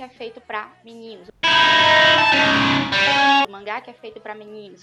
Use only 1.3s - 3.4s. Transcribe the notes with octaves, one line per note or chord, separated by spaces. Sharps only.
D#4 E4
A5
C#4 D#4
G3
C#4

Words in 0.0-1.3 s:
é feito para meninos,